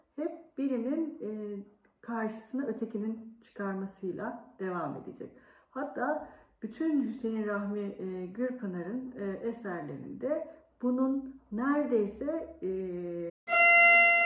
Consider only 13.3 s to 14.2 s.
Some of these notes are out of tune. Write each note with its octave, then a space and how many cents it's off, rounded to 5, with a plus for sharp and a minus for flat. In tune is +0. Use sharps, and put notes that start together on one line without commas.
F5 -30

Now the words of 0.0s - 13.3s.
hep birinin e, karşısına ötekinin çıkarmasıyla devam edecek. Hatta bütün Hüseyin Rahmi e, Gürpınar'ın e, eserlerinde bunun neredeyse e,